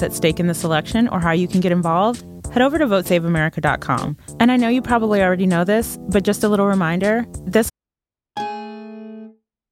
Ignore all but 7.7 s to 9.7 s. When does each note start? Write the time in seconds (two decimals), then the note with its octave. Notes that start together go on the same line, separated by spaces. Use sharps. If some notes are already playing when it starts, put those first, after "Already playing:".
8.37 A3 G#4 G#5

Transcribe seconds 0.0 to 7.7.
at stake in this election or how you can get involved, head over to votesaveamerica.com. And I know you probably already know this, but just a little reminder this